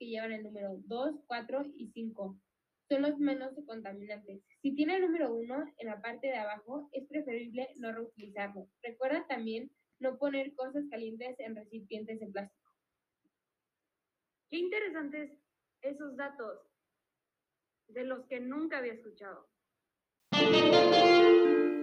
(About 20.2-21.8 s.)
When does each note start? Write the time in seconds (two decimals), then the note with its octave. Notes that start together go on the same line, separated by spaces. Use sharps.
20.33 D4
20.39 F4 A4
20.53 D#4
20.60 D5
20.66 A4 C5
20.73 F4
20.92 F4 G4 A#4
21.19 F4 A4
21.45 D4